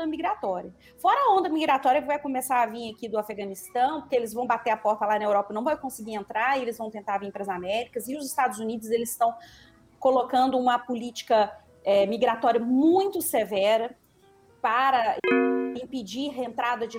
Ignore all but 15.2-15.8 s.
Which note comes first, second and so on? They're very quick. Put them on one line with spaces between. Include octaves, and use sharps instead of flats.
F#4 A#4 C4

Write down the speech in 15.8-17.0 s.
impedir a entrada de